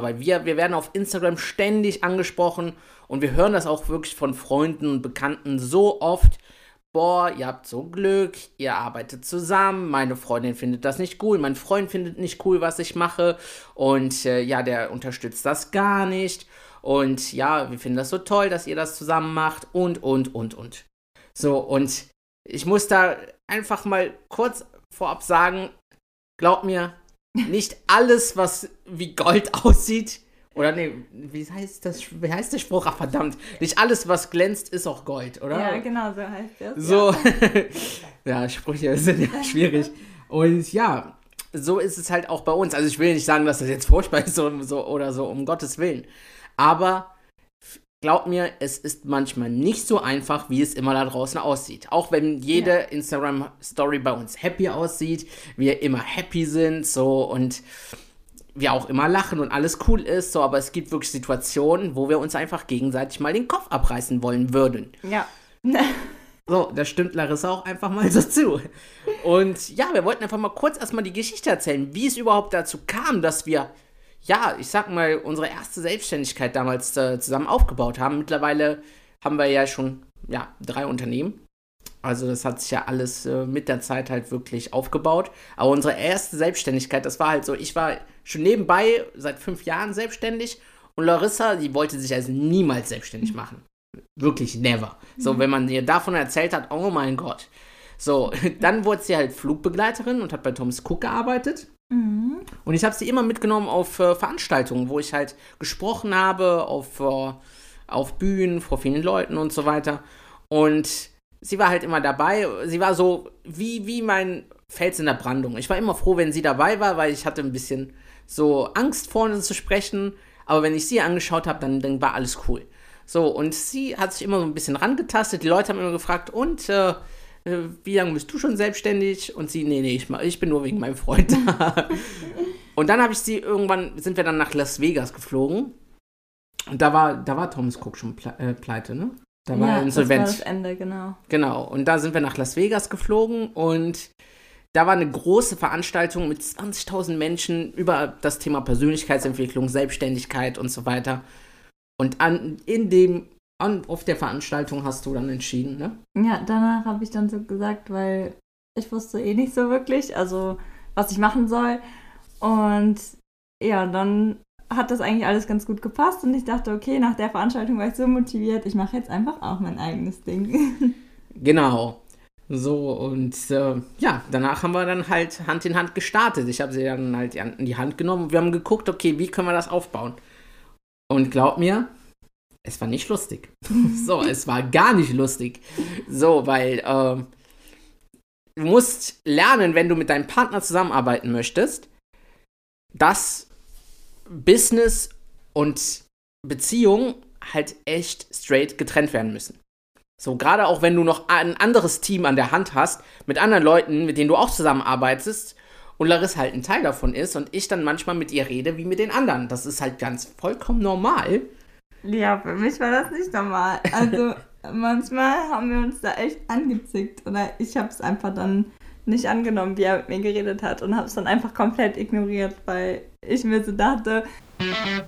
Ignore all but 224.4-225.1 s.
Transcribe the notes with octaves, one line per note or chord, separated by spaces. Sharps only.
F#3
A3
G3